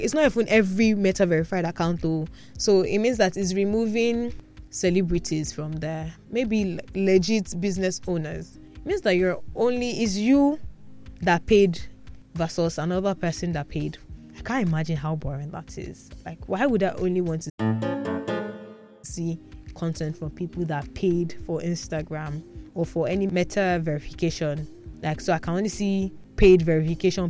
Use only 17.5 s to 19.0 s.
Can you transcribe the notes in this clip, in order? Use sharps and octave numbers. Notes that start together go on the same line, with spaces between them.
A2
F3 C#4
F#2 A3
F3 G#3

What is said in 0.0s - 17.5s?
it's not even every Meta verified account though. So it means that it's removing celebrities from there. Maybe legit business owners. Means that you're only is you that paid versus another person that paid. I can't imagine how boring that is. Like, why would I only want to